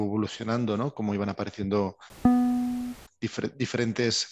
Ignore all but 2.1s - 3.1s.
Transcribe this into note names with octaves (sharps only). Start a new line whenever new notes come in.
B3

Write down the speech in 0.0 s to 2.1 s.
evolucionando, ¿no? cómo iban apareciendo